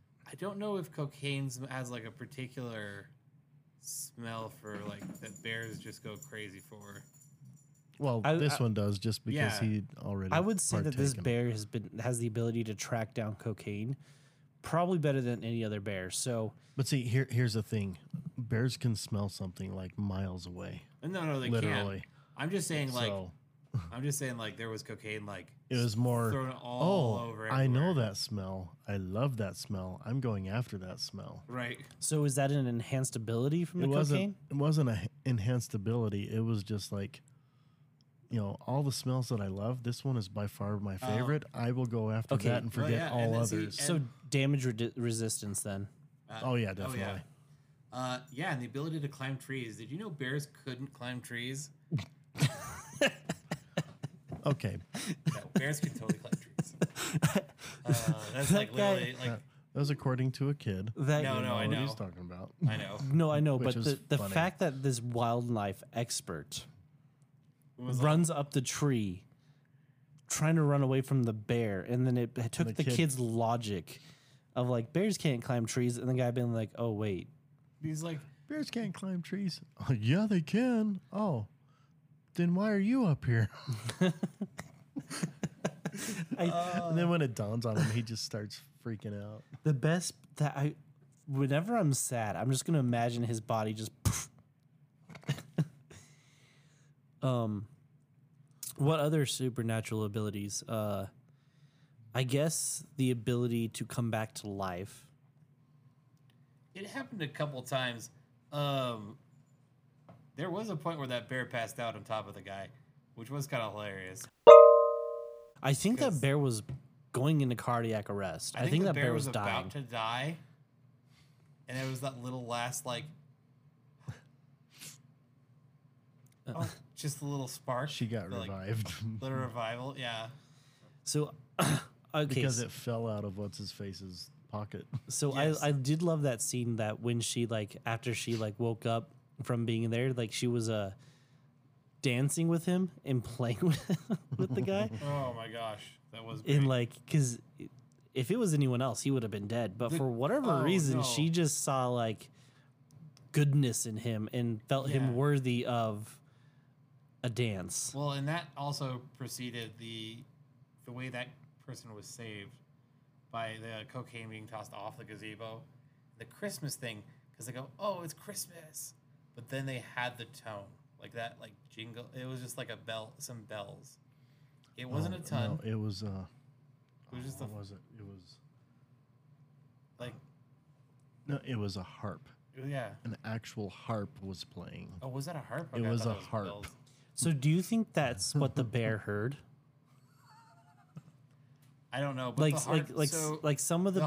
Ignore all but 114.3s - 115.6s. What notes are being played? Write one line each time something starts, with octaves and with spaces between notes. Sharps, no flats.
A#4 D5 D#5 C6 D#6